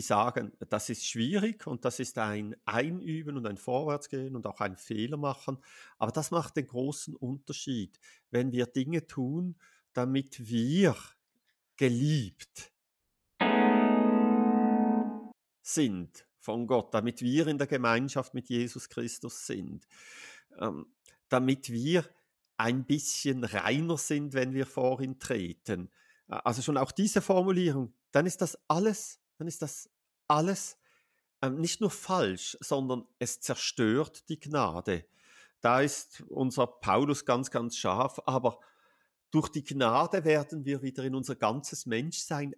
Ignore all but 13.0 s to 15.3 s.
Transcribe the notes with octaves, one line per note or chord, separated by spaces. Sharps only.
G#3 A3 B3 C#4 D#4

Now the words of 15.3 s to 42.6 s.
sind von Gott, damit wir in der Gemeinschaft mit Jesus Christus sind, ähm, damit wir ein bisschen reiner sind, wenn wir vor ihn treten. Also schon auch diese Formulierung, dann ist das alles, dann ist das alles ähm, nicht nur falsch, sondern es zerstört die Gnade. Da ist unser Paulus ganz, ganz scharf, aber durch die Gnade werden wir wieder in unser ganzes Menschsein